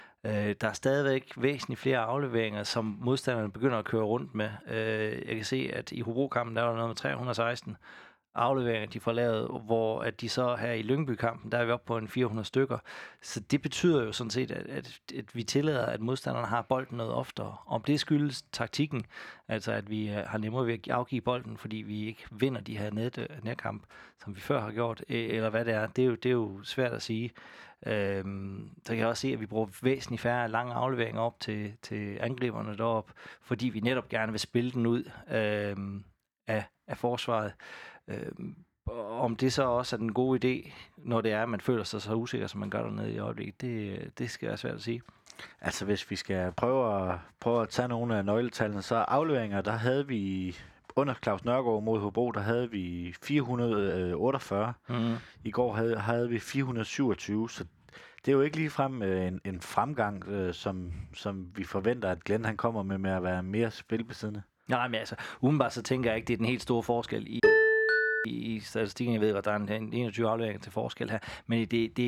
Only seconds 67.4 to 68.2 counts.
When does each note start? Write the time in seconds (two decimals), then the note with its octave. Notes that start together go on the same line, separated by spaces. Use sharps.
67.43 A4 A6
67.89 F#6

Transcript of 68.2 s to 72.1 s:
i statistikken. Jeg ved, at der er en 21 afleveringer til forskel her, men det, det er